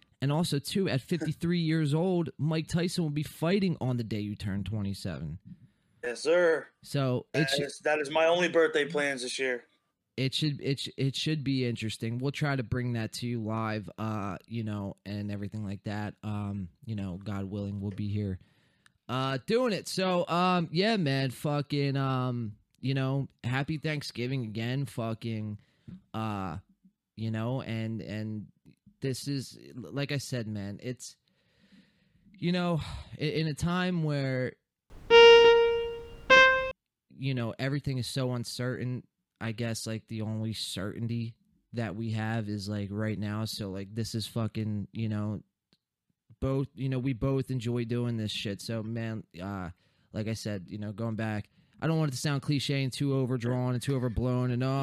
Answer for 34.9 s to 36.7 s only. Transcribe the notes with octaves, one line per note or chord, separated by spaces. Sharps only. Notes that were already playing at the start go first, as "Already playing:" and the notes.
A#4
C5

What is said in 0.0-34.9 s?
and also too at fifty three years old, Mike Tyson will be fighting on the day you turn twenty seven. Yes, sir. So That should, is, that is my only birthday plans this year. it should it it should be interesting. We'll try to bring that to you live, uh, you know, and everything like that. Um, you know, God willing, we'll be here, uh, doing it. So, um, yeah, man, fucking, um, you know, happy Thanksgiving again, fucking, uh, you know, and and this is like I said, man, it's, you know, in a time where,